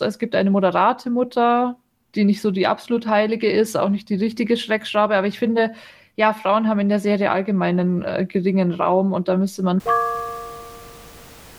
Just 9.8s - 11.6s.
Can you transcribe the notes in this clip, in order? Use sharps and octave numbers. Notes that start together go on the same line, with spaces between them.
A#4 F5 C#6 D6 G#6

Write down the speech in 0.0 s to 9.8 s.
Es gibt eine moderate Mutter, die nicht so die absolut heilige ist, auch nicht die richtige Schreckschraube, aber ich finde, ja, Frauen haben in der Serie allgemein einen äh, geringen Raum und da müsste man